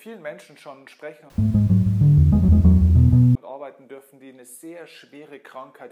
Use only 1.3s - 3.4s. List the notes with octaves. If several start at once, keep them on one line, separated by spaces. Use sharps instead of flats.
G#2 A3
G#2 G#3
G#2 F#3
G#2
D3
E2
E2 G#3
F#3
E2 G#3
E2 F#3
E2
B2
B2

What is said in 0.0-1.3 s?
vielen Menschen schon sprechen